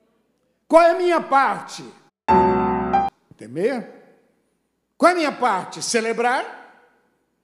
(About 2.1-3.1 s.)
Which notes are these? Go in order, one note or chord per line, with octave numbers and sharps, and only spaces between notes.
C#2 B2 F#3 A5
G5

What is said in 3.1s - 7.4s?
Temer. Qual é a minha parte? Celebrar.